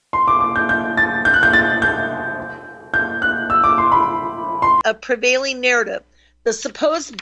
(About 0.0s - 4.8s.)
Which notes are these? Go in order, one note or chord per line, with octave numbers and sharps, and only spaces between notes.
C6
D6
D6
G6
G6
A6
G6
F#6
G6
A6
G6
G6
F#6
E6
D6
C6
B5
C6